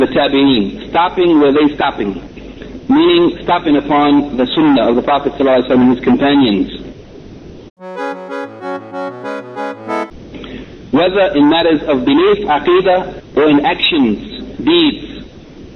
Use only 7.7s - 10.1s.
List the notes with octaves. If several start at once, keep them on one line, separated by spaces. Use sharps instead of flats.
F#3
C#4 G#4 B4
F#3
C#4 G#4 B4
A2
F#3 C#4 F#4
A2
F#3 C#4 F#4
B2
G#3 C#4 G#4 B4
B2
G#3 C#4 G#4 B4
A2
G#3 B3 E4 A4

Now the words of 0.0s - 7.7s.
the Tabi'een. Stopping where they stopping meaning stopping upon the sunnah of the Prophet ﷺ and his companions.